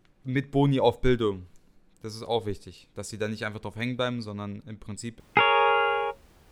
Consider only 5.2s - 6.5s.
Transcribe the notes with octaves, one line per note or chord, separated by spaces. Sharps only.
G#4 A#4 C#5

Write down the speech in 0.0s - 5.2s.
mit Boni auf Bildung. Das ist auch wichtig, dass sie da nicht einfach drauf hängen bleiben, sondern im Prinzip,